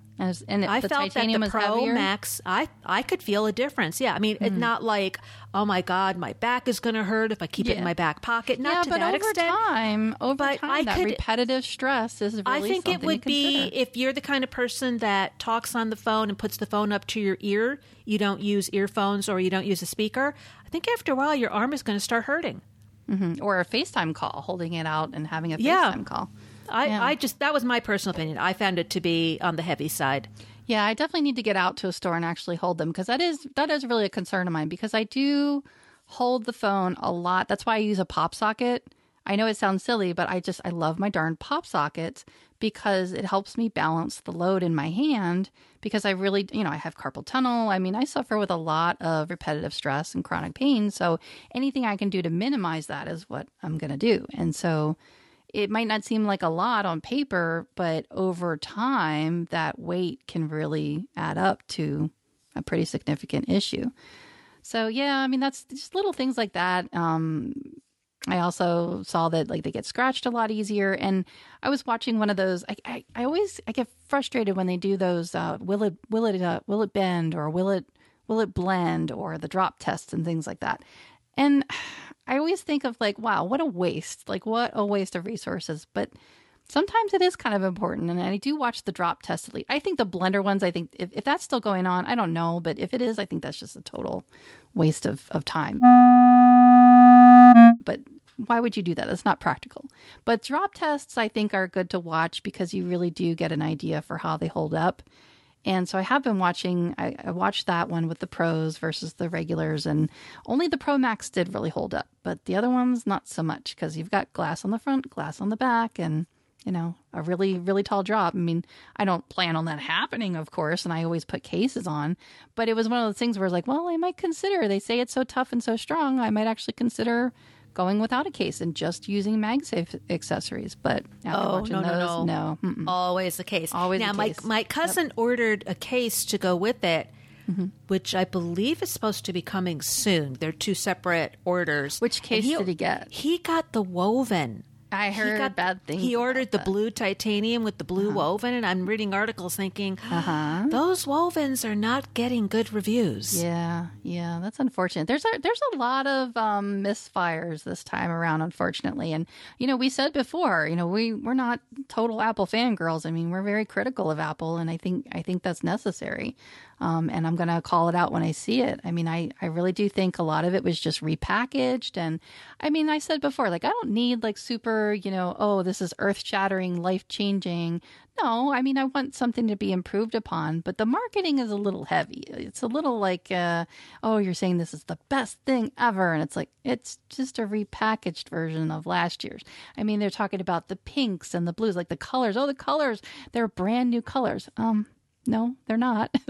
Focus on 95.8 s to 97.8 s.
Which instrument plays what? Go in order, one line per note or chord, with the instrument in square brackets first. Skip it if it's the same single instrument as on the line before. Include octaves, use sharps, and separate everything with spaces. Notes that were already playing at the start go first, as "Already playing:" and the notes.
[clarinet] B3
A#3